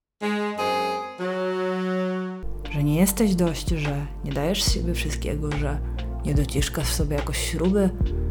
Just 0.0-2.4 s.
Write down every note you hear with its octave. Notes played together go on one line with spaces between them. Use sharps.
G#3
F#2 C4 G#4
F#3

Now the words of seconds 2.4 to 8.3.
że nie jesteś dość, że nie dajesz z siebie wszystkiego, że nie dociskasz sobie jakoś śruby.